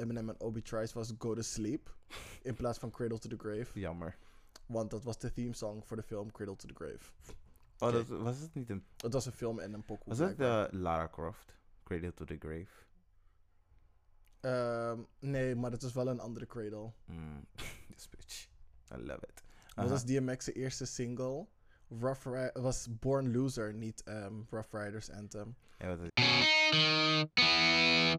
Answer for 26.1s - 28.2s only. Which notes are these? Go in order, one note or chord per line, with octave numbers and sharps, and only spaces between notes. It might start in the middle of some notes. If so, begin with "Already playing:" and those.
B2 C#4
D#4
D#3
E3 B3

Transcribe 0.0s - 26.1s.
Eminem en Obi Trice was Go to Sleep. In plaats van Cradle to the Grave. jammer. Want dat was de theme song voor de film Cradle to the Grave. Oh, dat, was het niet een... Het was een film en een pokoe. Was dat blijkbaar. de Lara Croft? Cradle to the Grave? Ehm, nee, maar het is wel een andere Cradle. Mm, this bitch. I love it. Dat Aha. was DMX's eerste single. Rough Ri- was Born Loser, niet ehm, Rough Riders Anthem. En wat had